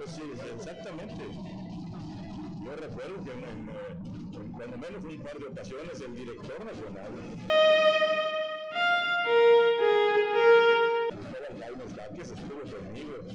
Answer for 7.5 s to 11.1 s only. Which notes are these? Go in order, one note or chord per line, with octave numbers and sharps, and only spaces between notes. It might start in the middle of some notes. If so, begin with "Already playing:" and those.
Already playing: D#5
F5
A#4
G#4
A#4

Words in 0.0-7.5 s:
Pues sí, exactamente. Yo recuerdo que en, cuando menos un par de ocasiones el director nacional,